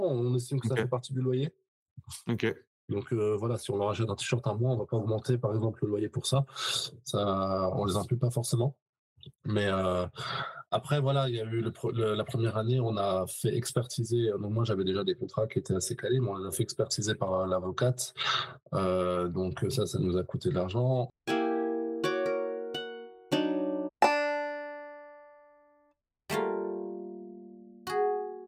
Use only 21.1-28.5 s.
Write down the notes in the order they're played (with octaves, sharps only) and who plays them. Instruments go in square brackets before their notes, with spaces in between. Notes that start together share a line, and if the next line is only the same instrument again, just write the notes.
[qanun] A#3 E4 G4 G#5
F#4 C#5 D6
A#4
F#5
F#3 D4 D#4
[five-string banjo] D4 A5
[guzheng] G3 A3 A#3 F4
F#4 G#4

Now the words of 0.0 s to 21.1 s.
On estime que ça fait partie du loyer. Ok. Donc voilà, si on leur achète un t-shirt un mois, on va pas augmenter par exemple le loyer pour ça. Ça, on les impute pas forcément. Mais euh, après, voilà, il y a eu la première année, on a fait expertiser. Donc moi, j'avais déjà des contrats qui étaient assez calés, mais on les a fait expertiser par l'avocate. Euh, donc ça, ça nous a coûté de l'argent.